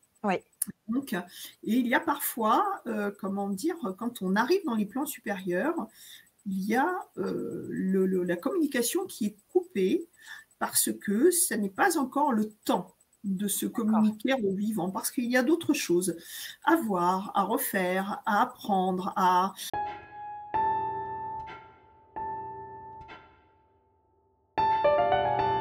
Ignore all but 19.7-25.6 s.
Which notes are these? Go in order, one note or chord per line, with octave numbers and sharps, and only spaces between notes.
G#5
A5
A5
A5
D5
F5
F#5
G#5
A5